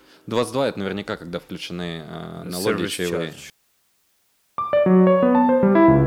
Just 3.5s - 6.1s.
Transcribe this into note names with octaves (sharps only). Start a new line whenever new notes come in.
D6
D5
F#3
C#5
B3
A5
C5
G3
E4
C#2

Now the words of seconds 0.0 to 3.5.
22 это наверняка, когда включены э, налоги чаевые.